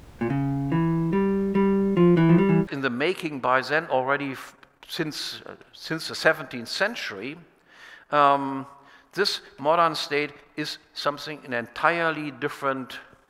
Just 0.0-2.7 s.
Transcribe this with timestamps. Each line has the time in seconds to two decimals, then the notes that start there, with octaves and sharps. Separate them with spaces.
0.21 A#2
0.30 C#3
0.72 E3
1.13 G3
1.55 G3
1.97 F3
2.17 E3
2.29 F3
2.38 G3
2.49 E3